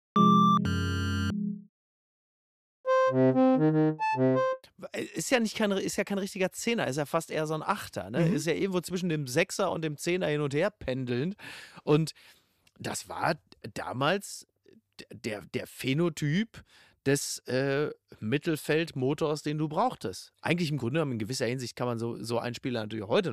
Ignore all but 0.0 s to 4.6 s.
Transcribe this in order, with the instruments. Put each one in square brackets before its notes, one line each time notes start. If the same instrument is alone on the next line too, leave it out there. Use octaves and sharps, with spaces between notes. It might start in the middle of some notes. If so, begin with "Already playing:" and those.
[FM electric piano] C3 F3 G#3 [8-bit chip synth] D6
[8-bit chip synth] F#2
[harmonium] C5
C3
C4
D#3
D#3
A5
C3
C5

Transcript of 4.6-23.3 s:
ist ja nicht kein, ist ja kein richtiger Zehner, ist ja fast eher so ein Achter. Ne? Mhm. Ist ja irgendwo zwischen dem Sechser und dem Zehner hin und her pendelnd. Und das war damals der, der Phänotyp des äh, Mittelfeldmotors, den du brauchtest. Eigentlich im Grunde genommen in gewisser Hinsicht kann man so, so einen Spieler natürlich heute